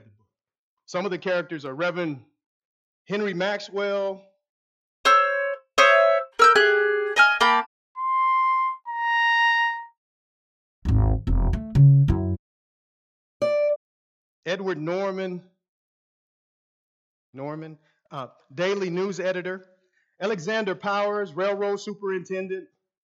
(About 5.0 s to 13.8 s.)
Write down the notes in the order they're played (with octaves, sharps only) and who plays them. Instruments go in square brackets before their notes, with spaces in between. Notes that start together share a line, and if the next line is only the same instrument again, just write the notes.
[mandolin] C5 C#5 E6
C5 C#5 E5 D#6
A#4 E6 G6
G4 G#4 F#6
D#5 G#5 F6
A#3 G5 A5 B5
[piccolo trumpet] C6
A#5
[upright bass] G#1 D#2
E1 F2
A3
C#3
F#2 E4
[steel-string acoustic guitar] D5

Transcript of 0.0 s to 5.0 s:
the book. Some of the characters are Reverend Henry Maxwell,